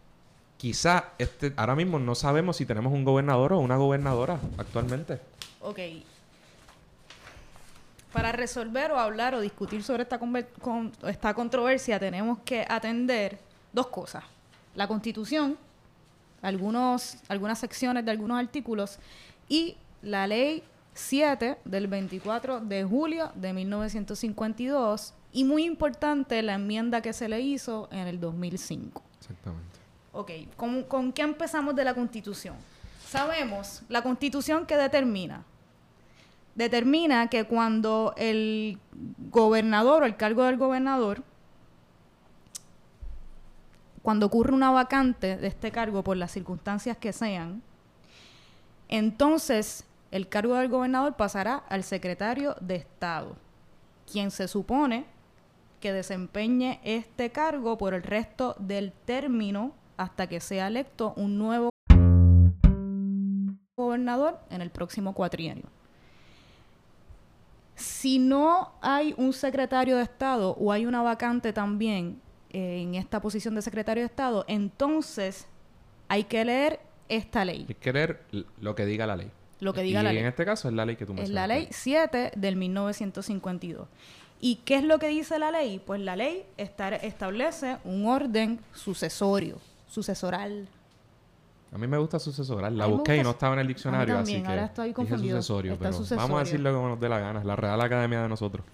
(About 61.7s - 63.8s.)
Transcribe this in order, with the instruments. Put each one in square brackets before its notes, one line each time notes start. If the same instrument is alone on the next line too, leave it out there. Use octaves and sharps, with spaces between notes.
[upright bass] F2
G3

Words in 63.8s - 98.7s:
gobernador en el próximo cuatrienio. Si no hay un secretario de Estado o hay una vacante también eh, en esta posición de secretario de Estado, entonces hay que leer esta ley. Hay que leer lo que diga la ley. Lo que diga la ley. Y en este caso es la ley que tú Es mencionaste. la ley 7 del 1952. ¿Y qué es lo que dice la ley? Pues la ley esta- establece un orden sucesorio, sucesoral. A mí me gusta sucesoral. La busqué y no estaba en el diccionario, mí así también, que ahora estoy confundido. sucesorio, Está pero sucesorio. vamos a decirlo como nos dé la gana. La Real Academia de nosotros.